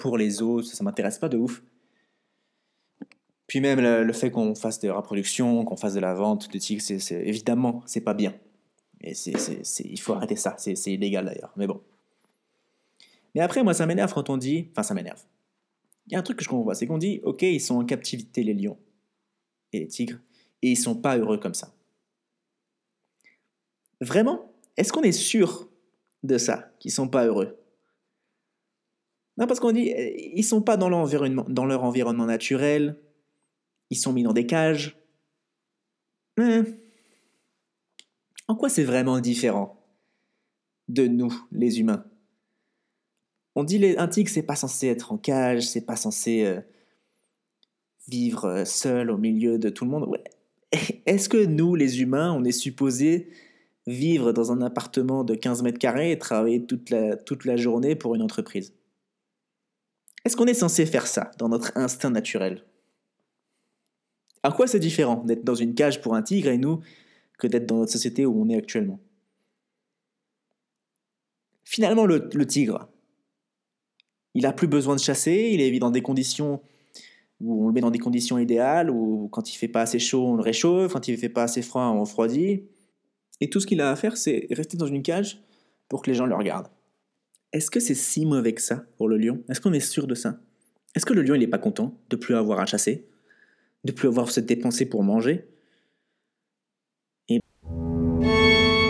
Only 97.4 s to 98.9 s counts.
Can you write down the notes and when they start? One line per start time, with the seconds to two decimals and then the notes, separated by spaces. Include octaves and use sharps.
97.64 F#1 E2
98.23 A3 C#6